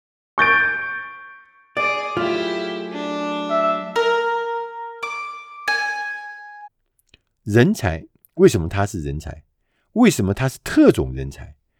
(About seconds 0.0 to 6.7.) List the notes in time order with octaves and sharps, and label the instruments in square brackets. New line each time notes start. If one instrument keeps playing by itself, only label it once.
[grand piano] C#6 G6 A6 D7
[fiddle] G#4 [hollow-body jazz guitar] D5
[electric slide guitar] F#3 A3 G#4 [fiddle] E4 G4 [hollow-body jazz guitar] F4
[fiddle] D4
[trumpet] E5
[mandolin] A#4
D6
G#5